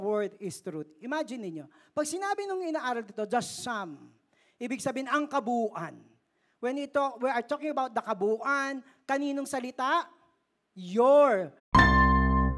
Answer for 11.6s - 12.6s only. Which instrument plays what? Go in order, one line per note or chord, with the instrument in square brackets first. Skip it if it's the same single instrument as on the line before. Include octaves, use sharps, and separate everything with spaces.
[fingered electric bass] C2 [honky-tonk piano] C6 A6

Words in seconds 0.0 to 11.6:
word is truth. Imagine niyo. Pag sinabi nung inaaral dito, the sum, ibig sabihin ang kabuuan. When ito, we are talking about the kabuuan, kaninong salita? Your